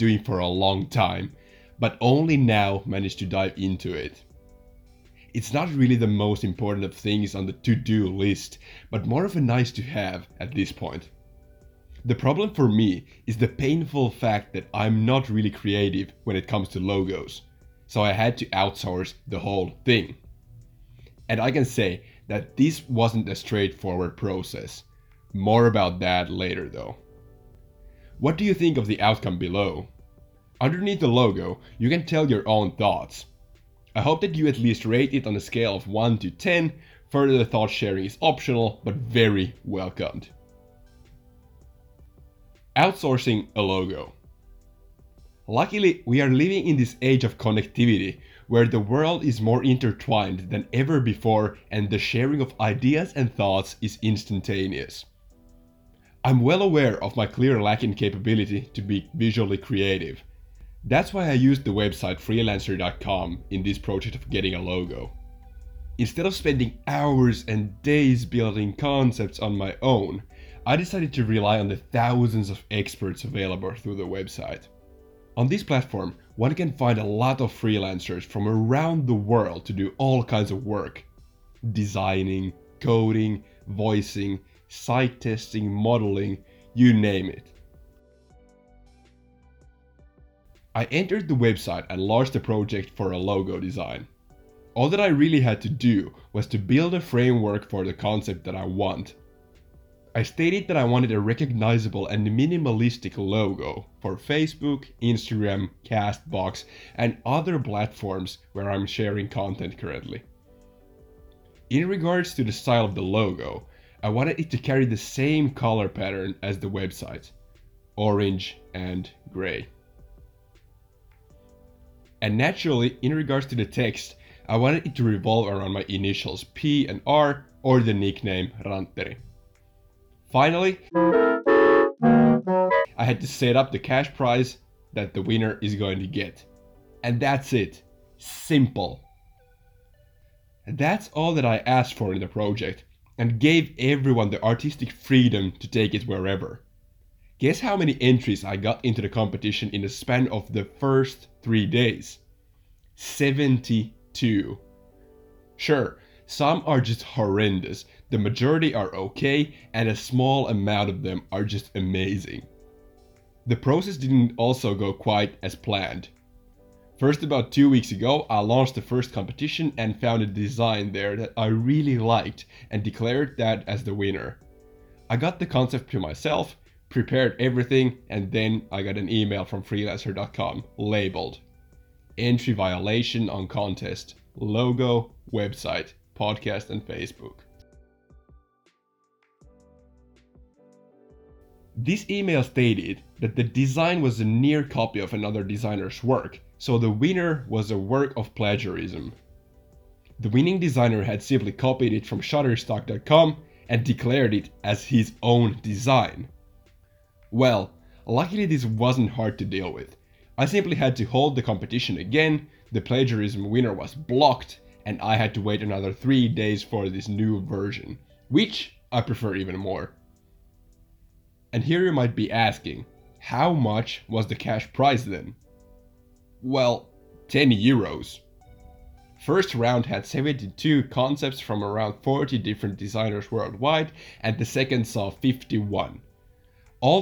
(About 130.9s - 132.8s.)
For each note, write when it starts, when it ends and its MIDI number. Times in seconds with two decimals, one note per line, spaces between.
130.94 131.08 53
130.94 131.08 64
131.12 131.35 57
131.12 131.35 60
131.12 131.35 64
131.12 131.35 69
131.12 131.35 70
131.46 131.84 61
131.46 131.84 64
131.46 131.84 66
131.46 131.84 68
131.46 131.84 69
132.03 132.34 47
132.03 132.34 51
132.03 132.34 56
132.03 132.34 58
132.47 132.65 54
132.71 132.80 70
132.71 132.80 73
132.71 132.80 75
132.71 132.80 83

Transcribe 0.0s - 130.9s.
doing for a long time, but only now managed to dive into it. It's not really the most important of things on the to do list, but more of a nice to have at this point. The problem for me is the painful fact that I'm not really creative when it comes to logos, so I had to outsource the whole thing. And I can say that this wasn't a straightforward process. More about that later though. What do you think of the outcome below? Underneath the logo, you can tell your own thoughts. I hope that you at least rate it on a scale of 1 to 10. Further thought sharing is optional, but very welcomed. Outsourcing a logo. Luckily, we are living in this age of connectivity where the world is more intertwined than ever before and the sharing of ideas and thoughts is instantaneous. I'm well aware of my clear lack in capability to be visually creative. That's why I used the website freelancer.com in this project of getting a logo. Instead of spending hours and days building concepts on my own, I decided to rely on the thousands of experts available through the website. On this platform, one can find a lot of freelancers from around the world to do all kinds of work designing, coding, voicing, site testing, modeling, you name it. I entered the website and launched a project for a logo design. All that I really had to do was to build a framework for the concept that I want I stated that I wanted a recognizable and minimalistic logo for Facebook, Instagram, Castbox, and other platforms where I'm sharing content currently. In regards to the style of the logo, I wanted it to carry the same color pattern as the website orange and gray. And naturally, in regards to the text, I wanted it to revolve around my initials P and R or the nickname Rantteri. Finally,